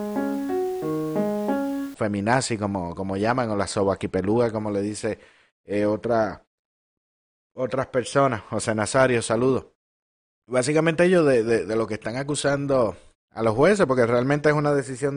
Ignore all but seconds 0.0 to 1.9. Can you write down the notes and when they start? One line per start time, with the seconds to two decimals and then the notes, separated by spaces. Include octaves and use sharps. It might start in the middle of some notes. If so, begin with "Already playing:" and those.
Already playing: G#3
0.16 C#4
0.49 F#4
0.82 D#3
1.15 G#3
1.48 C#4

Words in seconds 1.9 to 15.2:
feminazis, como, como llaman, o las sobaquipelúas, como le dice eh, otra, otras personas. José Nazario, saludos. Básicamente ellos de, de, lo que están acusando a los jueces, porque realmente es una decisión